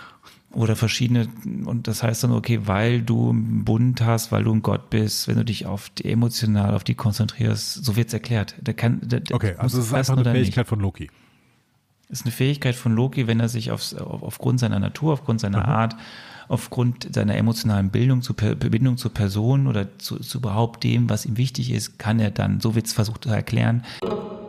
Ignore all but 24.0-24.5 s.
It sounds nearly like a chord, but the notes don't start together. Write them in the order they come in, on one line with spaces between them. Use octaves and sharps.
F#2 A2 G#3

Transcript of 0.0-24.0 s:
oder verschiedene, und das heißt dann, okay, weil du einen Bund hast, weil du ein Gott bist, wenn du dich auf die emotional auf die konzentrierst, so wird's erklärt. Der kann, der, Okay, also es ist einfach eine oder nicht. Fähigkeit von Loki. ist eine Fähigkeit von Loki, wenn er sich aufs, auf, aufgrund seiner Natur, aufgrund seiner Mhm. Art, aufgrund seiner emotionalen Bildung zu Bindung zur Person oder zu, zu überhaupt dem, was ihm wichtig ist, kann er dann, so wird's versucht zu erklären,